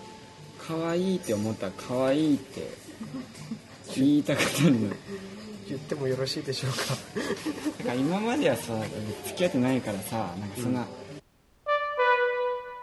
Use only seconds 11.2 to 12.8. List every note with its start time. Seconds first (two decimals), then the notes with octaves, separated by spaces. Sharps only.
11.68 D5
11.99 B4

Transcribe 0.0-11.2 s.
可愛いって思ったら可愛いって言いたくなる。言ってもよろしいでしょうか。から今まではさ付き合ってないからさなんかそんな